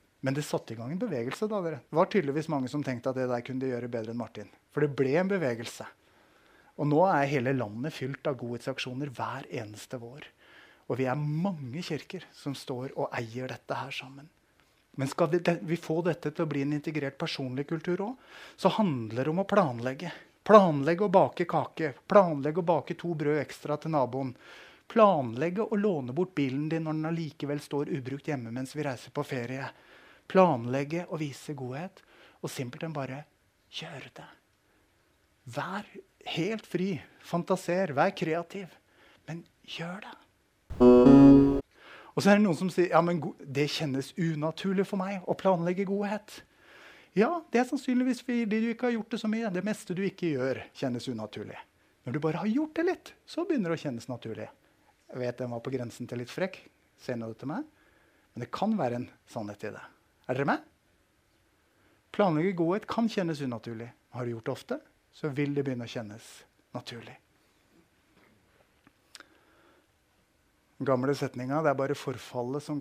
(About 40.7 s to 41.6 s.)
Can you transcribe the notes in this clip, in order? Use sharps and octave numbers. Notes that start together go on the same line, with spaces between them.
B2
C#3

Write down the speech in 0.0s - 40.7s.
men det satte i gang en bevegelse. da, dere. Det var tydeligvis mange som tenkte at det der kunne de gjøre bedre enn Martin. For det ble en bevegelse. Og nå er hele landet fylt av godhetsaksjoner hver eneste vår. Og vi er mange kirker som står og eier dette her sammen. Men skal vi, vi få dette til å bli en integrert personlig kultur òg, så handler det om å planlegge. Planlegge å bake kake. Planlegge å bake to brød ekstra til naboen Planlegge å låne bort bilen din når den allikevel står ubrukt hjemme mens vi reiser på ferie. Planlegge å vise godhet, og simpelthen bare gjøre det. Vær helt fri. Fantaser. Vær kreativ. Men gjør det.